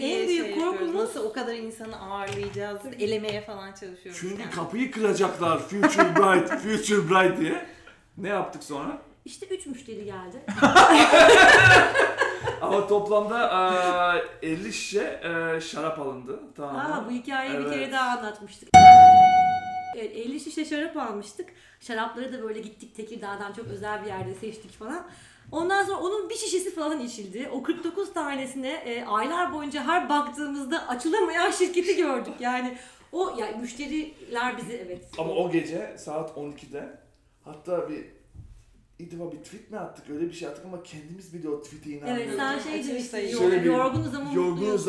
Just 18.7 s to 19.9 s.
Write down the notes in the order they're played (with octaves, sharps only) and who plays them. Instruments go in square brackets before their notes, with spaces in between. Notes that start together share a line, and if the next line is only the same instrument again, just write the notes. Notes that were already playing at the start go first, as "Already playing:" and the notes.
[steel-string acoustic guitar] F#5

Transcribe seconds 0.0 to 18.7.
En büyük şey korkumuz Nasıl o kadar insanı ağırlayacağız, elemeye falan çalışıyoruz. Çünkü yani. kapıyı kıracaklar Future Bright, Future Bright diye. Ne yaptık sonra? işte 3 müşteri geldi. Ama toplamda eee, 50 şişe eee, şarap alındı. Tamam mı? Aa, bu hikayeyi bir Evet. kere daha anlatmıştık.